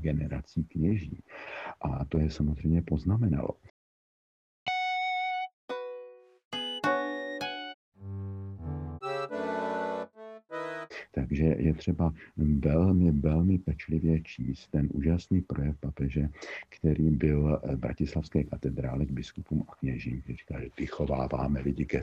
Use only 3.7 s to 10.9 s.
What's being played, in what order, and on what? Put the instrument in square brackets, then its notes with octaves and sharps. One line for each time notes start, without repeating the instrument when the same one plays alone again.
[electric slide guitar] F#5
[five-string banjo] F#4 B4
[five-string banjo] B3 [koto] G#4 [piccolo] F#7
[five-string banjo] B3 A5 [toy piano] D4 C#5 [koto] F#4 [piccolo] A#6
[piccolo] F#5 [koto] G#5
[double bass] G2
E2 D3
[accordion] C#3 G4 E6
F#2 A3 D4 B4
A3
D#3 E4 B4 D#5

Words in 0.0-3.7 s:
generací kněží. A to je samozřejmě poznamenalo.